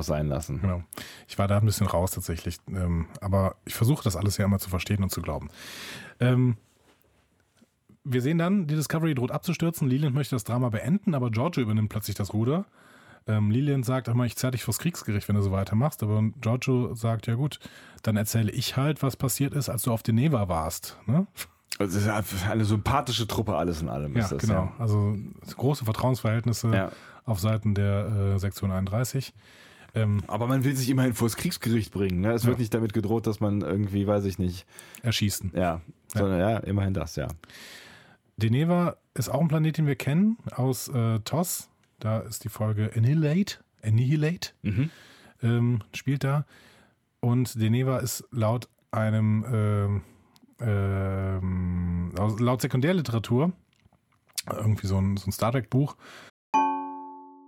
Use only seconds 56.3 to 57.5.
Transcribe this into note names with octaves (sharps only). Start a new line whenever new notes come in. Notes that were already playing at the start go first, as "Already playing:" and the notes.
C#4 F#4 C#5 A5 C#6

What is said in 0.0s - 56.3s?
sein lassen. Genau. Ich war da ein bisschen raus tatsächlich. Ähm, aber ich versuche das alles ja immer zu verstehen und zu glauben. Ähm, wir sehen dann, die Discovery droht abzustürzen. Leland möchte das Drama beenden, aber Giorgio übernimmt plötzlich das Ruder. Ähm, Leland sagt, immer, ich zerr dich vors Kriegsgericht, wenn du so weitermachst. Aber Giorgio sagt, ja gut, dann erzähle ich halt, was passiert ist, als du auf Deneva warst. Ne? Ist eine sympathische Truppe alles in allem. Ja, ist das, genau. Also große Vertrauensverhältnisse Ja. auf Seiten der äh, Sektion 31. Ähm, Aber man will sich immerhin vors Kriegsgericht bringen. Ne? Es wird Ja. nicht damit gedroht, dass man irgendwie, weiß ich nicht, erschießen. ja, sondern ja, immerhin das, ja. Deneva ist auch ein Planet, den wir kennen, aus äh, TOS. Da ist die Folge Annihilate. Annihilate ähm, spielt da. Und Deneva ist laut einem ähm, ähm, laut Sekundärliteratur, irgendwie so ein, so ein Star Trek-Buch,